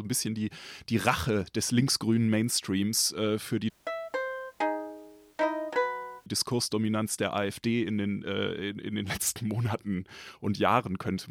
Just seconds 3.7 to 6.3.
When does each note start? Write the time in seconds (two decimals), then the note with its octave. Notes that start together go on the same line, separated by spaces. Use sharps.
3.87 E5
4.14 C5
4.60 D#4 G#4
5.39 D#4 E4 D#5
5.72 F#3 B4